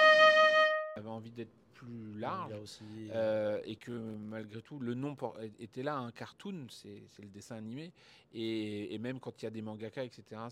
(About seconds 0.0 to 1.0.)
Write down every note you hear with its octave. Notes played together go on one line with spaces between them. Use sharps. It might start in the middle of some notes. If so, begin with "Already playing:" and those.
Already playing: D#5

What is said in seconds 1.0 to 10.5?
avait envie d'être plus large. aussi. Euh, et que malgré tout, le nom était là, un cartoon, c'est c'est le dessin animé. Et, et même quand il y a des mangaka, etc.,